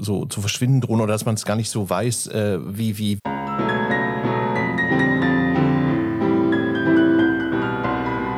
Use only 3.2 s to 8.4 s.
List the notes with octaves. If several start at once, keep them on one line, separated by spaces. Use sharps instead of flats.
C#2 A#5
E6
B2 F#3 A3
G#6
C#2 A#6
B2 F#3 A3
F2 B6
A#6
D3 G3 C4
A#6
F2 A6
D3 G3 C4
A2
E3 G3 C4 E4
A2 G#6
G6
E3 G3 C4 E4
F#6
C2 G6
F#6
B2 G3
F6
C2 C6
B5
B2 G3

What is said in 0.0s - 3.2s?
so zu verschwinden drohen oder dass man es gar nicht so weiß, äh, wie, wie,